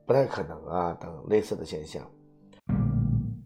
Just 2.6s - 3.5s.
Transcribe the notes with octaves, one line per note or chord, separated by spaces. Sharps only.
D1 A#1 G3 A#3